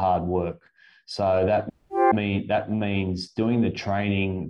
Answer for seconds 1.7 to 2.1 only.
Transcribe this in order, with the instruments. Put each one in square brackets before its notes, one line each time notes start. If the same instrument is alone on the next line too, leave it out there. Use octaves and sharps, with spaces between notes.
[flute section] F4 G4 C5 G5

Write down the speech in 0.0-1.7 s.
hard work. So that